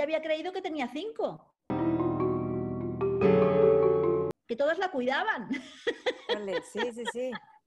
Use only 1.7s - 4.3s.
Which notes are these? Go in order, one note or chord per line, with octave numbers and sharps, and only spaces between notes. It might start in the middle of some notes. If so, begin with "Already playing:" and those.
Already playing: E2 B2 G3 C4 D#4
E4
F4
F#4
F4
G4
F2 D3 F#3 A3 C#4 G#4
A4
G4
F#4
F4